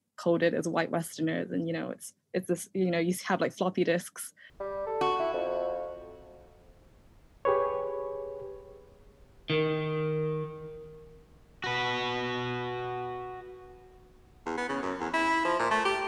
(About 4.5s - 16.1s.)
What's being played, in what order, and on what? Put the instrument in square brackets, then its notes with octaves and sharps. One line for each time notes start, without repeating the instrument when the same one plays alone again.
[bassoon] G3
A4
[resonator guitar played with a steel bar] F#4
[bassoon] E4
F2
[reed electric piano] G4 G#4 B4 C#5
[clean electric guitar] D#3
[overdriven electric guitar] F#4 B4
[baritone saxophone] E2
B3
C#3
F#2
E2
E4
F3
A#2
A3
G4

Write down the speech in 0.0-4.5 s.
coded as white Westerners, and you know it's it's this you know you have like floppy disks